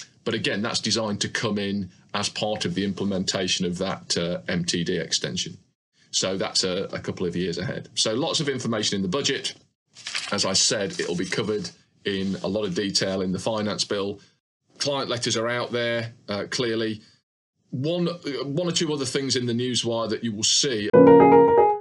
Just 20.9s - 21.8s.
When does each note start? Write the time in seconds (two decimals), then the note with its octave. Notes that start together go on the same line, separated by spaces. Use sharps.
20.93 C#3 F3 A#3 C#4 B4
21.07 A#4
21.20 G#4
21.32 A#4
21.48 A#4
21.58 G#4